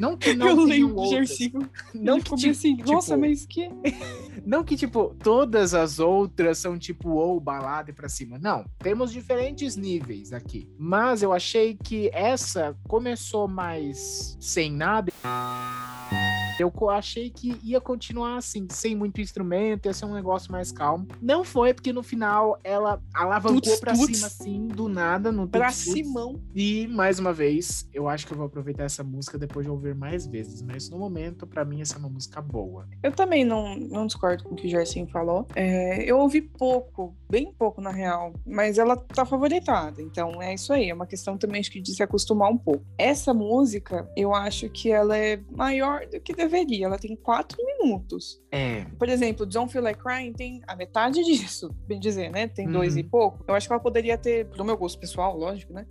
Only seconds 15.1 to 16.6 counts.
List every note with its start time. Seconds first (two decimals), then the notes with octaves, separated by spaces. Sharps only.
15.24 B2 D#6
16.12 G2 F#5 A#5 A#6